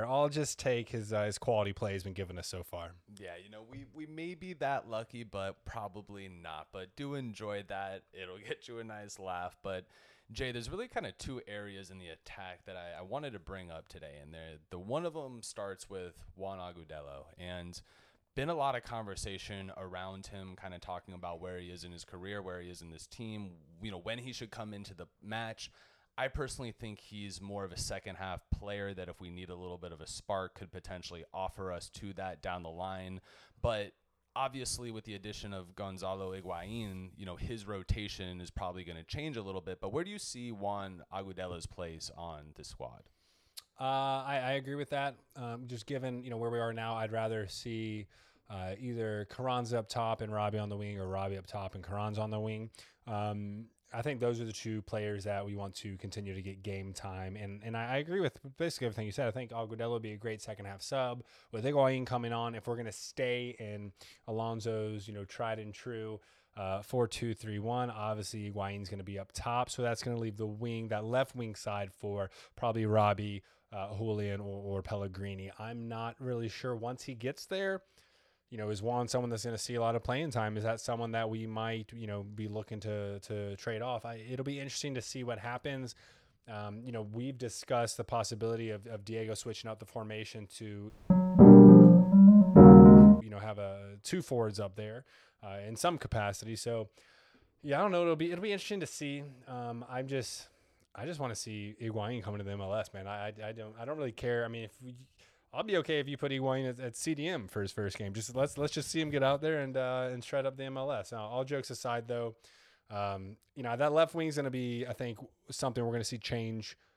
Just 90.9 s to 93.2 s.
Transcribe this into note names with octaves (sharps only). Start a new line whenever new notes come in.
F#3
B2 F#3 G3 A#3 D4
F3
F#3
G3
G#3
F#3
D#2 C#3 F#3 G3 A#3
G#3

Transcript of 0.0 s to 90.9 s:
I'll just take his uh, his quality play he's been giving us so far. Yeah, you know, we, we may be that lucky, but probably not. But do enjoy that. It'll get you a nice laugh. But Jay, there's really kind of two areas in the attack that I, I wanted to bring up today. And the one of them starts with Juan Agudelo. And been a lot of conversation around him, kind of talking about where he is in his career, where he is in this team, you know, when he should come into the match. I personally think he's more of a second half player that if we need a little bit of a spark could potentially offer us to that down the line. But obviously with the addition of Gonzalo Higuain, you know, his rotation is probably going to change a little bit. But where do you see Juan Agudelo's place on the squad? Uh, I, I agree with that. Um, just given you know where we are now, I'd rather see uh, either Carranza up top and Robbie on the wing, or Robbie up top and Carranza on the wing. Um, I think those are the two players that we want to continue to get game time. And and I, I agree with basically everything you said. I think Agudelo would be a great second half sub with Higuain coming on. If we're going to stay in Alonso's, you know, tried and true uh, four two three one. Obviously, Higuain's going to be up top, so that's going to leave the wing, that left wing side for probably Robbie, uh, Julian, or, or Pellegrini. I'm not really sure once he gets there you know, is Juan someone that's going to see a lot of playing time? Is that someone that we might, you know, be looking to to trade off? I, it'll be interesting to see what happens. Um, you know, we've discussed the possibility of, of Diego switching out the formation to,